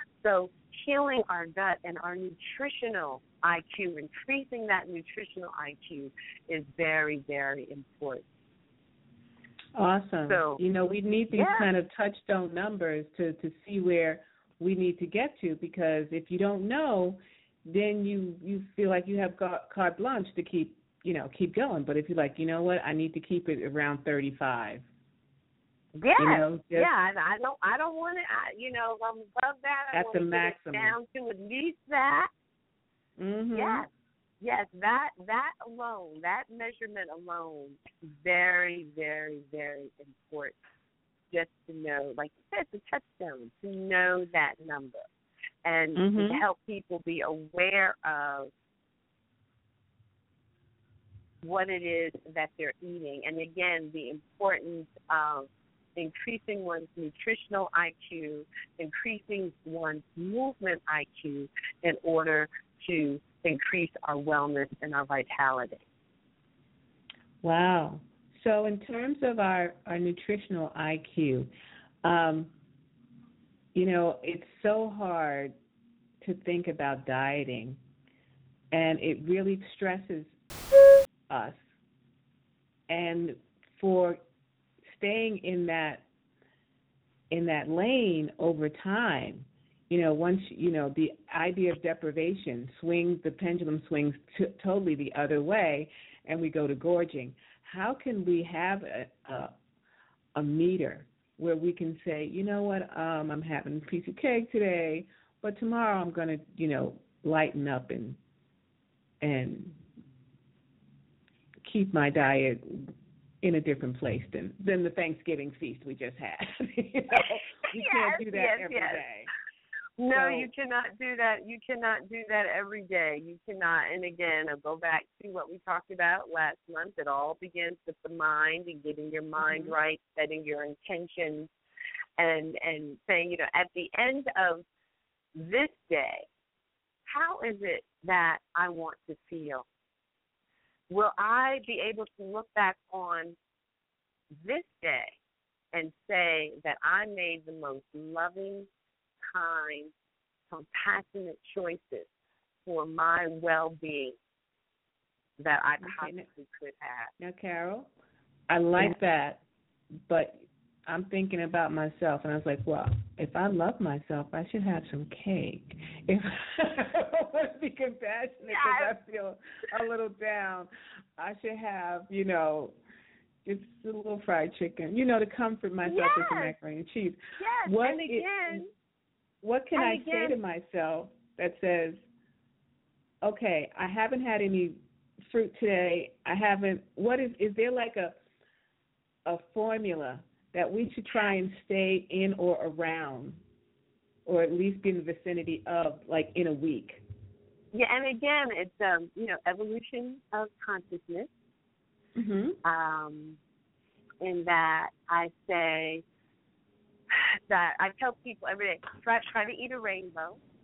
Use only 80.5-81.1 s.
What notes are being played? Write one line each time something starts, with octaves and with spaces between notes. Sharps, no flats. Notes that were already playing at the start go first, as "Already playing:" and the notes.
C#5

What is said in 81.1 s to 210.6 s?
us. And for staying in that in that lane over time, you know, once you know the idea of deprivation swings, the pendulum swings t- totally the other way, and we go to gorging. How can we have a, a a meter where we can say, you know what, um, I'm having a piece of cake today, but tomorrow I'm going to, you know, lighten up and and keep my diet in a different place than than the Thanksgiving feast we just had. you know, we can't do that yes, every yes. day. No, So- you cannot do that. You cannot do that every day. You cannot. And again, I'll go back to what we talked about last month. It all begins with the mind and getting your mind Mhm. right, setting your intentions, and and saying, you know, at the end of this day, how is it that I want to feel? Will I be able to look back on this day and say that I made the most loving, kind, compassionate choices for my well being that I Okay, possibly could have. Now, Carol, I like that, but I'm thinking about myself, and I was like, well, if I love myself, I should have some cake. If I want to be compassionate because I feel a little down, I should have, you know, just a little fried chicken, you know, to comfort myself with some macaroni and cheese. Yes, What and again, What can I again- say to myself that says, okay, I haven't had any fruit today. I haven't. What is is there like a a formula that we should try and stay in or around, or at least be in the vicinity of, like in a week? Yeah, and again, it's um, you know evolution of consciousness. Mm-hmm. Um, in that I say that I tell people every day try try to eat a rainbow.